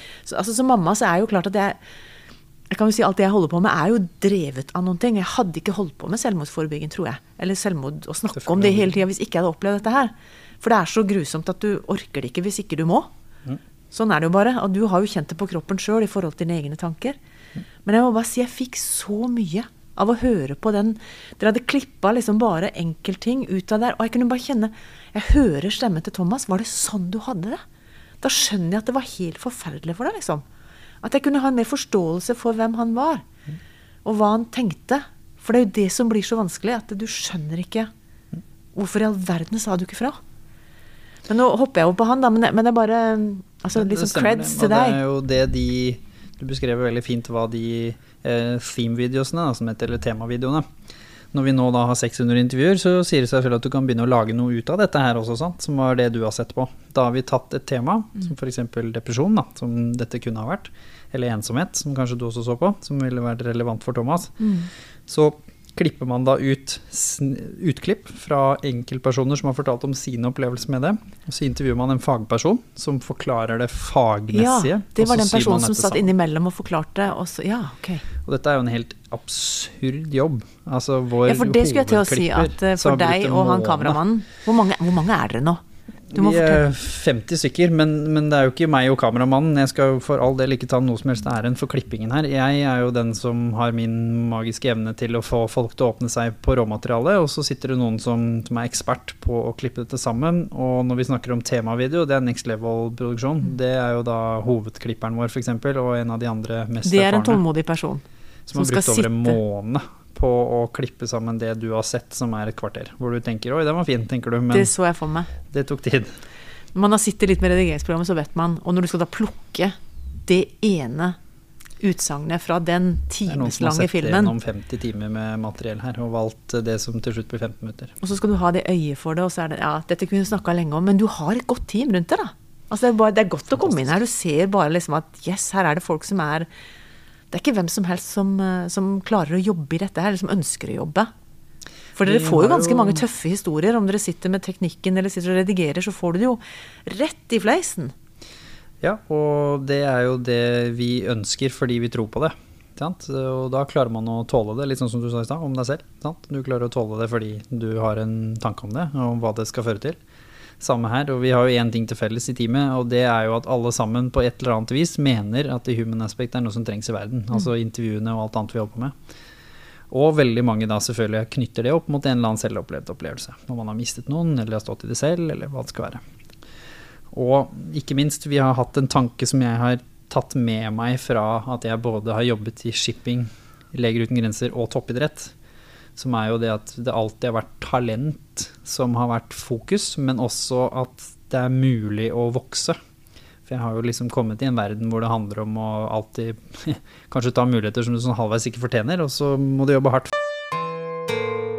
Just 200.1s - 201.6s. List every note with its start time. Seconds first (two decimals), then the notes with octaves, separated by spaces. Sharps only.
200.13 D5
200.52 E3 C6
201.08 A2 A#3